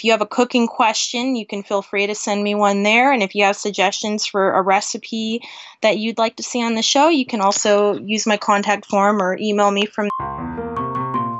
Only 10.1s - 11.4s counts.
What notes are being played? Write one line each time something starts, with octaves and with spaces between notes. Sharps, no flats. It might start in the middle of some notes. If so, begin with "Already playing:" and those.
Already playing: C6 C#6
C#2
E2
A#3
C3 C#6
C3 C#6
A#2 C6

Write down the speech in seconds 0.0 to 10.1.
you have a cooking question, you can feel free to send me one there. And if you have suggestions for a recipe that you'd like to see on the show, you can also use my contact form or email me from